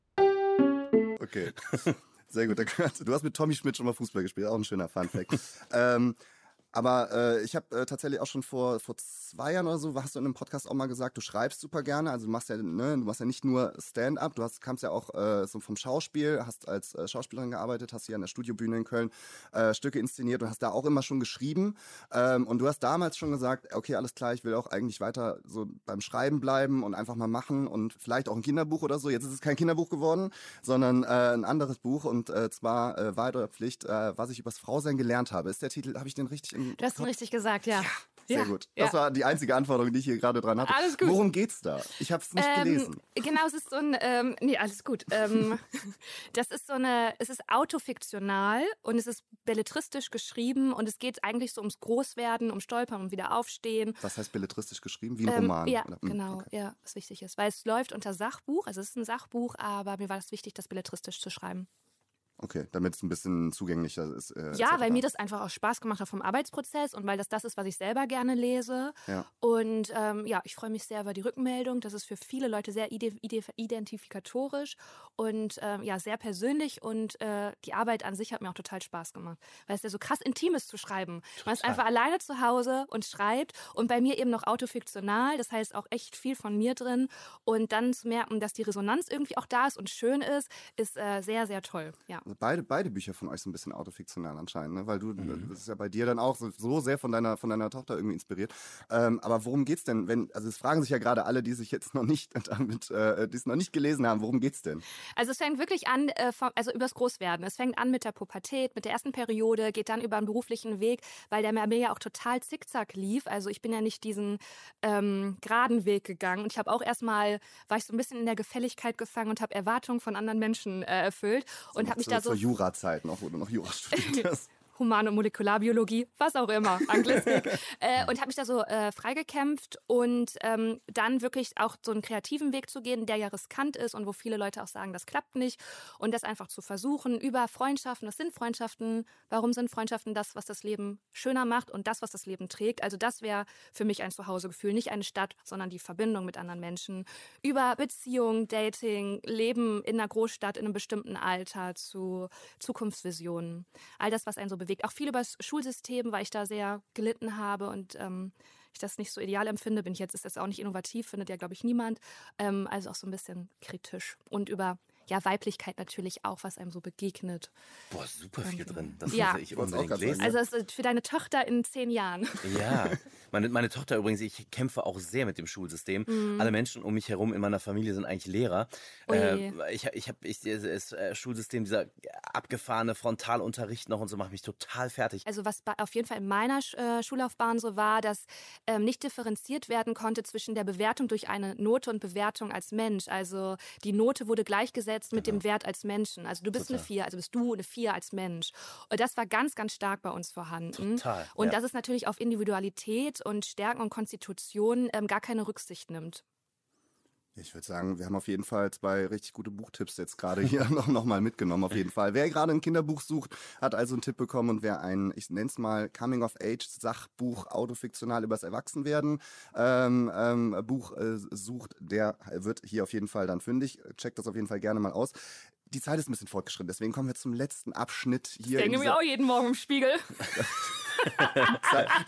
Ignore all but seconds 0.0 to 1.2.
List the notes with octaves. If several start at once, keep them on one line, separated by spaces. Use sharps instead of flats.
G4
C#4
A3